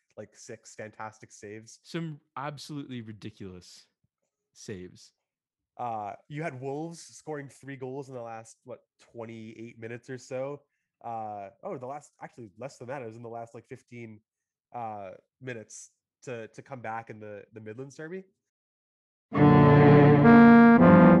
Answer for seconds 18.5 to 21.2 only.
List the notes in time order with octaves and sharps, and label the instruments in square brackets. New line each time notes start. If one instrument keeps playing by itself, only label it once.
[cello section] F#2 A#2 D3
[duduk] A#3
[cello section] E2 G2 [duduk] F3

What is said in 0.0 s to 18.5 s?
like six fantastic saves. Some absolutely ridiculous saves. Uh, you had Wolves scoring three goals in the last what 28 minutes or so. Uh, oh, the last actually less than that. It was in the last like 15 uh, minutes to to come back in the the Midlands Derby